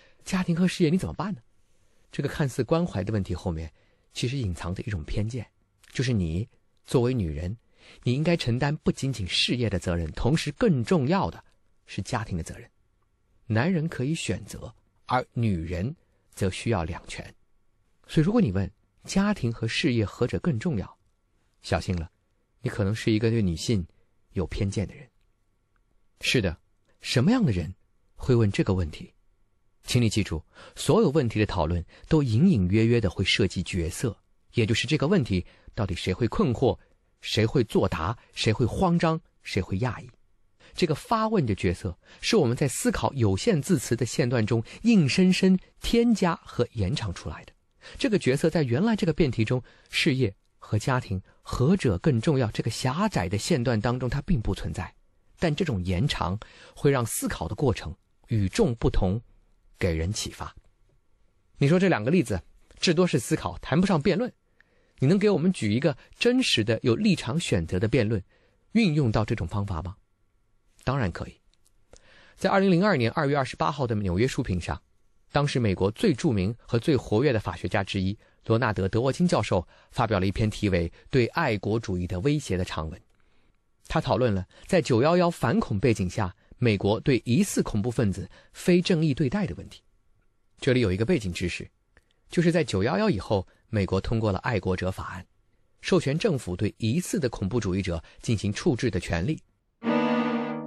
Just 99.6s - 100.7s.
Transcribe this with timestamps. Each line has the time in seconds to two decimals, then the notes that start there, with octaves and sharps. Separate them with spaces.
99.82 D#3 A#3 B3 D4